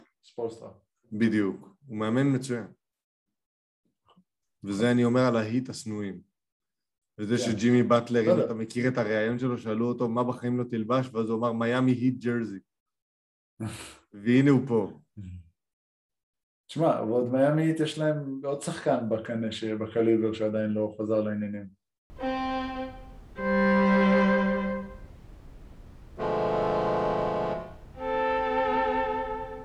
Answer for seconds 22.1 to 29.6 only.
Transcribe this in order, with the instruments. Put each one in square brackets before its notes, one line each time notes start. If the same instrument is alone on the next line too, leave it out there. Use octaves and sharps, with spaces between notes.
[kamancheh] C4 C5
[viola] G3 C5
[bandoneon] B2 D3 F3 G#3 A3
[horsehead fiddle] C4 A4